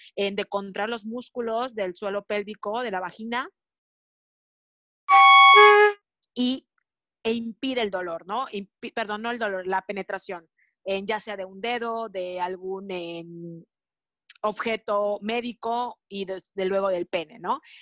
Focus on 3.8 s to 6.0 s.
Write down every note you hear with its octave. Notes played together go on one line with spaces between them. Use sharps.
G5 C#6
G#4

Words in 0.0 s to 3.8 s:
en de contraer los músculos del suelo pélvico, de la vagina,